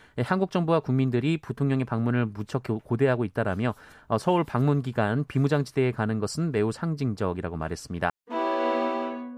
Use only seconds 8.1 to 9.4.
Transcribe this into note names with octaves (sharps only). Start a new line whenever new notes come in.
B3 E4 G4 B4 C#5